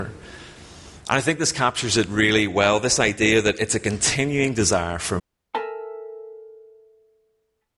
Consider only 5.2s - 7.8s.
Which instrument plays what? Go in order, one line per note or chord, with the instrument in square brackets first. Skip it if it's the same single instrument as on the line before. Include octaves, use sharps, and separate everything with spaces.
[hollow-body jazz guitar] A4 A#4 E5 G#5 A5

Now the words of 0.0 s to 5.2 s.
And I think this captures it really well this idea that it's a continuing desire for